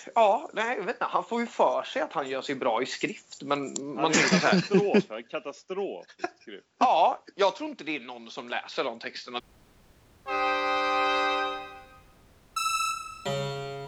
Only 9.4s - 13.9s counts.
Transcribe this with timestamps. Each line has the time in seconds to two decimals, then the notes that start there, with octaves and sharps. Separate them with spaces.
10.28 D4 G4 C5 G5 D#6
12.56 E6
13.26 C#3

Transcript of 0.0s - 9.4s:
ja, nej, jag vet inte, han får ju för sig att han gör sig bra i skrift. Men Han man är tänker så här, katastrof, i skrift. ja, jag tror inte det är någon som läser de texterna.